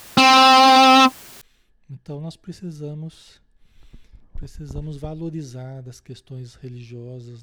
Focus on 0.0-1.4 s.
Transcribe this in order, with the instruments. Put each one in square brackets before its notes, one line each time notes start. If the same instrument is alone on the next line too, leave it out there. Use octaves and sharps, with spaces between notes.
[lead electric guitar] C4